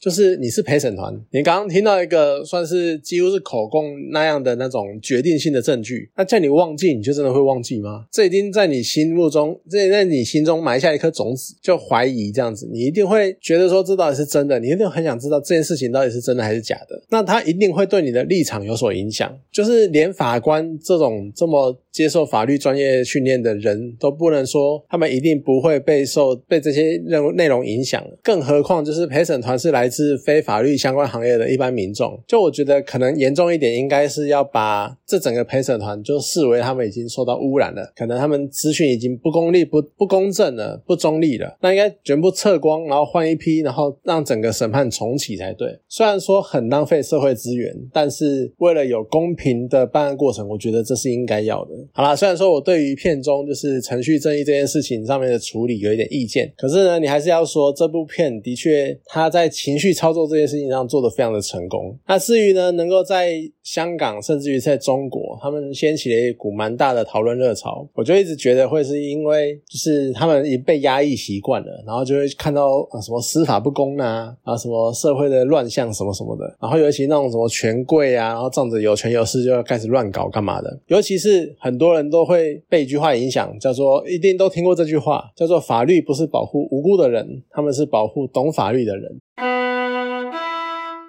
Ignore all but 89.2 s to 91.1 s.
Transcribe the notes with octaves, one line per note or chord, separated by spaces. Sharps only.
B3
E4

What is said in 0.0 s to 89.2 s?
就是你是陪审团。你刚刚听到一个算是几乎是口供那样的那种决定性的证据，那叫你忘记，你就真的会忘记吗？这已经在你心目中，这在你心中埋下一颗种子，就怀疑这样子，你一定会觉得说这到底是真的，你一定很想知道这件事情到底是真的还是假的。那他一定会对你的立场有所影响，就是连法官这种这么接受法律专业训练的人都不能说他们一定不会被受被这些任内容影响，更何况就是陪审团是来自非法律相关行。业的一般民众，就我觉得可能严重一点，应该是要把这整个陪审团就视为他们已经受到污染了，可能他们资讯已经不公立、不不公正了、不中立了，那应该全部撤光，然后换一批，然后让整个审判重启才对。虽然说很浪费社会资源，但是为了有公平的办案过程，我觉得这是应该要的。好啦，虽然说我对于片中就是程序正义这件事情上面的处理有一点意见，可是呢，你还是要说这部片的确他在情绪操作这件事情上做的。非常的成功。那至于呢，能够在香港，甚至于在中国，他们掀起了一股蛮大的讨论热潮。我就一直觉得会是因为，就是他们已被压抑习惯了，然后就会看到啊什么司法不公啊，啊什么社会的乱象什么什么的，然后尤其那种什么权贵啊，然后仗着有权有势就要开始乱搞干嘛的。尤其是很多人都会被一句话影响，叫做一定都听过这句话，叫做法律不是保护无辜的人，他们是保护懂法律的人。